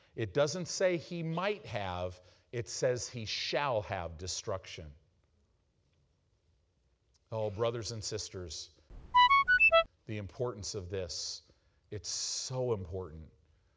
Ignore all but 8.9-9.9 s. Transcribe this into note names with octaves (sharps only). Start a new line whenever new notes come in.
B5
C#6
F#6
E7
E5